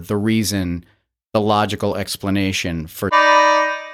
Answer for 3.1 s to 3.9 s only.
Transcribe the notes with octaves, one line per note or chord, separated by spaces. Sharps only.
D#4 D5 B5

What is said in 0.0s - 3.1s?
the reason, the logical explanation for